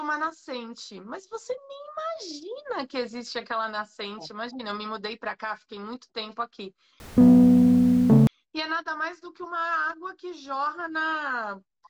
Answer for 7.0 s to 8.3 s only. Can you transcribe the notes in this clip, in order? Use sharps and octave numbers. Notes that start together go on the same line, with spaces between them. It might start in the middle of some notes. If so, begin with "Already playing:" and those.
G#2 F#3 B3
C#3 A3